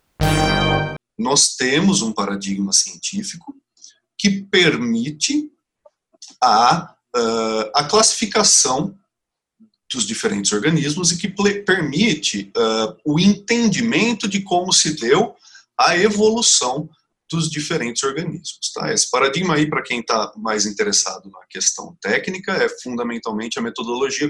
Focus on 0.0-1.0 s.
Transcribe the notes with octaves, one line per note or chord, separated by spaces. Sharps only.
G1 D#3 G5